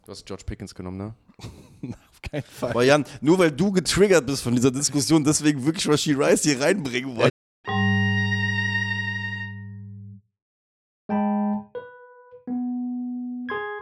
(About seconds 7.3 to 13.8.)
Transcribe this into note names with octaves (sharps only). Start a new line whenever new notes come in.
G#2 G3 A#5
G#3 G5 A5 B5
B4
B3
G#4 C6 G#6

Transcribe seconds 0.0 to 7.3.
Du hast George Pickens genommen, ne? auf keinen Fall. Aber Jan, nur weil du getriggert bist von dieser Diskussion, deswegen wirklich Rashid Rice hier reinbringen Ja, wollte.